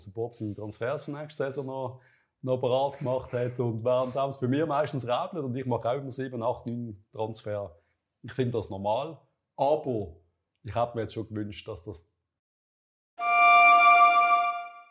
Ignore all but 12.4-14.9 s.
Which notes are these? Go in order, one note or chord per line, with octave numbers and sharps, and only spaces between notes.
F5 D6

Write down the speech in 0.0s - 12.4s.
der Bob seine Transfers für nächste Saison noch, noch parat gemacht hat. Und während es bei mir meistens regnet und ich mache auch immer sieben, acht, neun Transfer. Ich finde das normal. Aber ich habe mir jetzt schon gewünscht, dass das